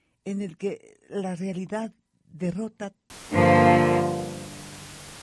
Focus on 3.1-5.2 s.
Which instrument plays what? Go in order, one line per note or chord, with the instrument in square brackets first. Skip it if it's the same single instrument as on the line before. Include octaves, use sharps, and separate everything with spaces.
[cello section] G2 D3 F3 A#3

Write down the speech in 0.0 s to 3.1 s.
en el que la realidad derrota